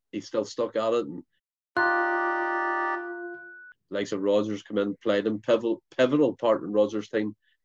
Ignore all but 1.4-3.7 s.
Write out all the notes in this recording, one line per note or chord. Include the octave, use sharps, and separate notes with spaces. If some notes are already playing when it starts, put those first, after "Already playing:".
D#4 F4 G4 D5 F#6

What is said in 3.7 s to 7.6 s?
likes of Rodgers come in, played him pivotal pivotal part in Rodgers' team,